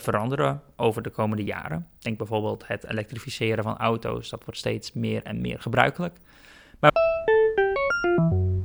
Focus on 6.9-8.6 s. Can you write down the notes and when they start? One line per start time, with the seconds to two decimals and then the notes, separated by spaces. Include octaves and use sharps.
6.96 E5
7.28 A4
7.58 G4
7.76 C#5
7.90 F6
8.04 F4
8.18 E3
8.32 F#2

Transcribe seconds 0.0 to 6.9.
veranderen over de komende jaren. Denk bijvoorbeeld het elektrificeren van auto's, dat wordt steeds meer en meer gebruikelijk. Maar